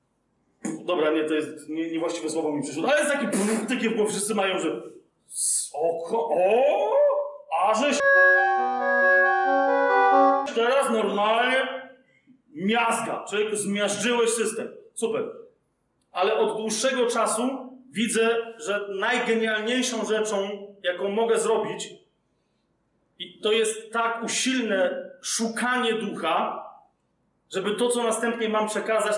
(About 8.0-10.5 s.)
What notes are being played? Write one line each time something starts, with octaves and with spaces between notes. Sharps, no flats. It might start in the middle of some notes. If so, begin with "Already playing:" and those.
Already playing: C#5
F#4
G5
B3
C#5
F#4
G5
C#4
B4
G4
C#4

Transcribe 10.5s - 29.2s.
teraz normalnie miazga. Człowieku, zmiażdżyłeś system. Super. Ale od dłuższego czasu widzę, że najgenialniejszą rzeczą, jaką mogę zrobić, i to jest tak usilne szukanie ducha, żeby to, co następnie mam przekazać,